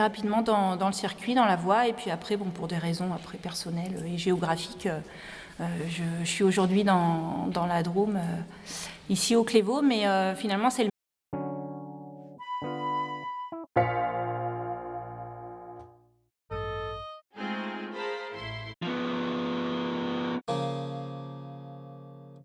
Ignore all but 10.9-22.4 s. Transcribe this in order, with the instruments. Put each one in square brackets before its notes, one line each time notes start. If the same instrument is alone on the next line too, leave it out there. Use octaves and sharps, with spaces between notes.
[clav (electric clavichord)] D3 F#3 C#4
[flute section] B5
[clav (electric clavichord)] D3 B3 F4
E4
[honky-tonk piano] A#1 F4 C5 F5 B6 C#7
[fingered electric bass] A1 G2 [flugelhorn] A4 [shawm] D#5
[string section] G#3 A3 C4 D#4 F4 G#4
G#4 A#4 C5 F5 A5 B5
A1 A3 E4 C6
[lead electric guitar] F3 B3
[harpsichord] C#3 F3 A#3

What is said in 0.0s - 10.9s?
rapidement dans, le circuit, dans la voie. Et puis après, bon, pour des raisons après personnelles et géographiques, je, suis aujourd'hui dans la Drôme ici au Clévaux, mais euh, finalement c'est le